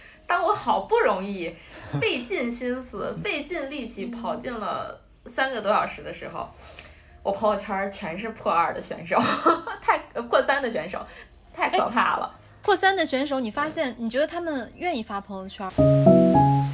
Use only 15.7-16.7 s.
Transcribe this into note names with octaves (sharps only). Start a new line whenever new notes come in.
C#3 D#5
F#3 B3 E4 E5
C#3 G#5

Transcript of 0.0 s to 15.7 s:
当我好不容易费尽心思、费尽力气跑进了三个多小时的时候，我朋友圈全是破二的选手，太呃破三的选手，太可怕了。破三的选手，你发现你觉得他们愿意发朋友圈吗？